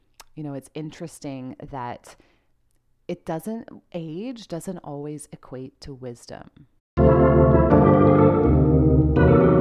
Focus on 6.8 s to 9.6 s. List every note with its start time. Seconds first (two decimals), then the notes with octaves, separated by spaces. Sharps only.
6.97 D2 C3 F3 A3 F4
7.07 E4
7.16 F4
7.52 E4
7.70 G2 D3 F3 A#3 D4
7.82 G4
7.94 G4
8.07 G#4
8.18 A4
8.44 D2 C3 D#3
9.16 E2 C3 D#3 F#3 A#3 B4
9.28 A4
9.40 G4